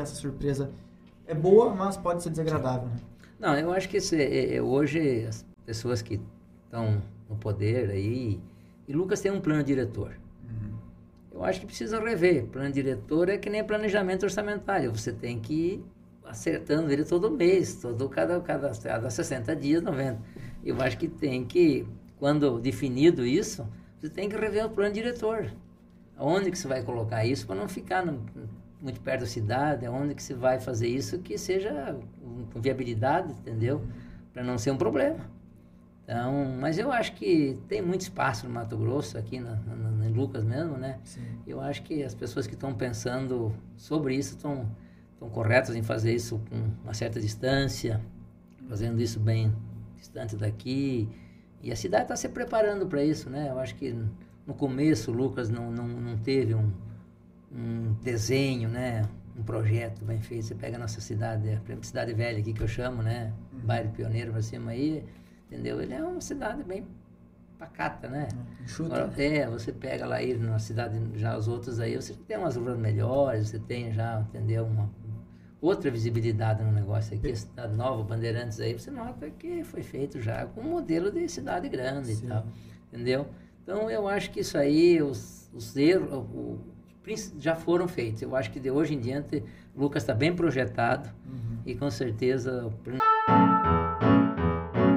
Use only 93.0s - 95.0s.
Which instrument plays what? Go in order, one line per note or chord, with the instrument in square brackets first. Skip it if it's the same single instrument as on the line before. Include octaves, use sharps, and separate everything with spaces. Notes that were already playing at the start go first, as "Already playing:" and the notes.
Already playing: [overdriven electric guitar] A4
[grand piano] B2 F#3 A3 C#4
E2
B2 F#3 A3 C#4
E2
B2 F#3 A3 C#4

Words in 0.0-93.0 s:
essa surpresa é boa, mas pode ser desagradável. Né? Não, eu acho que esse, é, é, hoje as pessoas que estão no poder aí. E Lucas tem um plano diretor. Uhum. Eu acho que precisa rever. Plano diretor é que nem planejamento orçamentário. Você tem que acertando ele todo mês, todo cada, cada, cada 60 dias, 90. Eu acho que tem que, quando definido isso, você tem que rever o plano diretor. Onde que você vai colocar isso para não ficar no, muito perto da cidade? Onde que você vai fazer isso que seja com viabilidade, entendeu? Para não ser um problema. Então, mas eu acho que tem muito espaço no Mato Grosso, aqui na, na, em Lucas mesmo, né? Sim. Eu acho que as pessoas que estão pensando sobre isso estão estão corretas em fazer isso com uma certa distância, fazendo isso bem distante daqui. E a cidade está se preparando para isso, né? Eu acho que no começo o Lucas não, não, não teve um, um desenho, né? Um projeto bem feito. Você pega a nossa cidade, a cidade velha aqui que eu chamo, né? Bairro Pioneiro para cima aí, entendeu? Ele é uma cidade bem pacata, né? Enxuta. Agora, é, você pega lá aí na cidade, já os outros aí, você tem umas ruas melhores, você tem já, entendeu? Uma outra visibilidade no negócio aqui, a cidade nova, Bandeirantes aí, você nota que foi feito já com um modelo de cidade grande Sim. e tal, entendeu? Então eu acho que isso aí, os, os erros, o- já foram feitos. Eu acho que de hoje em diante, o Lucas está bem projetado Uhum. e com certeza o plano